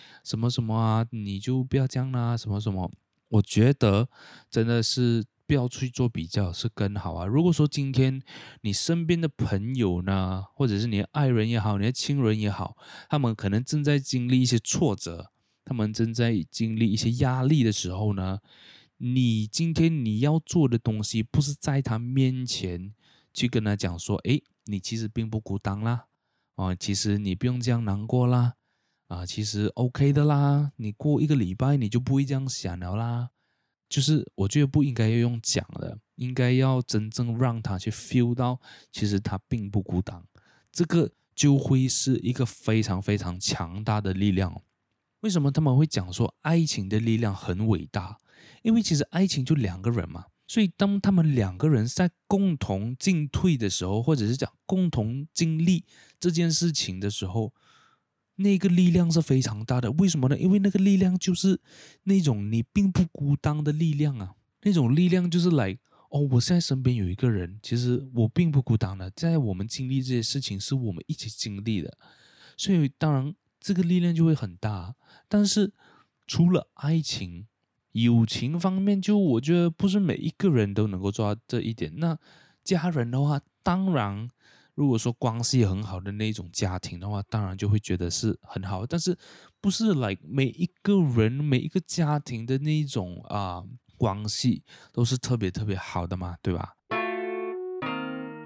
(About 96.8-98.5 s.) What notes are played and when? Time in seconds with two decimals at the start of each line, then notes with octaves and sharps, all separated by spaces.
96.91 A3 F4 F#4 A4
97.82 D#3 A#3 C4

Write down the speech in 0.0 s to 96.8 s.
什么什么啊，你就不要这样啦，什么什么。我觉得真的是不要去做比较是更好啊。如果说今天你身边的朋友呢，或者是你的爱人也好，你的亲人也好，他们可能正在经历一些挫折，他们正在经历一些压力的时候呢。你今天你要做的东西，不是在他面前去跟他讲说，诶，你其实并不孤单啦，哦，其实你不用这样难过啦，啊，其实 OK 的啦，你过一个礼拜你就不会这样想了啦。就是我觉得不应该要用讲的，应该要真正让他去 feel 到，其实他并不孤单，这个就会是一个非常非常强大的力量。为什么他们会讲说爱情的力量很伟大？因为其实爱情就两个人嘛，所以当他们两个人在共同进退的时候，或者是讲共同经历这件事情的时候，那个力量是非常大的。为什么呢？因为那个力量就是那种你并不孤单的力量啊，那种力量就是来哦，我现在身边有一个人，其实我并不孤单的，在我们经历这些事情是我们一起经历的，所以当然这个力量就会很大。但是除了爱情，友情方面，就我觉得不是每一个人都能够做到这一点。那家人的话，当然，如果说关系很好的那种家庭的话，当然就会觉得是很好。但是 不是 like 每一个人、每一个家庭的那种啊 关系都是特别特别好的嘛，对吧？